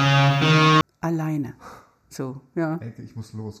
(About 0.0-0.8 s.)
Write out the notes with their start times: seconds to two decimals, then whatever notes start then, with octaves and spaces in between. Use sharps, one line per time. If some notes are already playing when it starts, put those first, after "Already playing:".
Already playing: C#3
0.42 D#3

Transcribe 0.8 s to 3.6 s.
Alleine. So, ja. Elke, ich muss los.